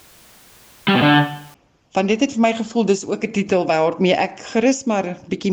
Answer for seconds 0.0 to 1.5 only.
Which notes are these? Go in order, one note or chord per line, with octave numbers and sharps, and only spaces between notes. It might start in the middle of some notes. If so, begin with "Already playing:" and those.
G3
B2
D3